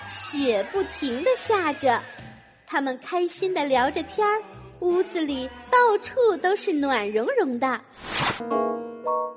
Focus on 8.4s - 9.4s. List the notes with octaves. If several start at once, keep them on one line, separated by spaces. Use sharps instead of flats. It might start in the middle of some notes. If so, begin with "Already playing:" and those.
Already playing: A#3 B3
A#3 G#4 B4 E5 G#5 C#6
B4 D#5 A#5 C#6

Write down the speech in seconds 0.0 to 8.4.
雪不停的下着，他们开心的聊着天儿，屋子里到处都是暖融融的。